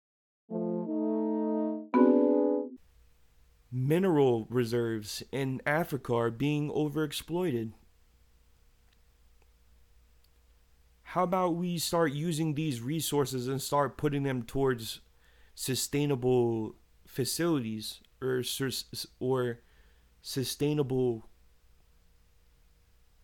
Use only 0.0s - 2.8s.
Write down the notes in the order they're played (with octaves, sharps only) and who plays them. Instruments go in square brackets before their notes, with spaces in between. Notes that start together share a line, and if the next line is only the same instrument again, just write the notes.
[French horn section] F3 A3
A3 D#4
[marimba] B3 C4 F#4 [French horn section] D4 G#4 B4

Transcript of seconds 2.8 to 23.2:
mineral reserves in Africa are being overexploited. How about we start using these resources and start putting them towards sustainable facilities or or sustainable